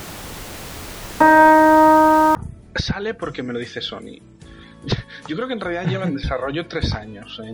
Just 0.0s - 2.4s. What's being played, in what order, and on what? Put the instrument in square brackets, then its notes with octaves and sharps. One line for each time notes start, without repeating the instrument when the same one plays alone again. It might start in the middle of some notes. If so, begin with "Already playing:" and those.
[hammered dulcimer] D#4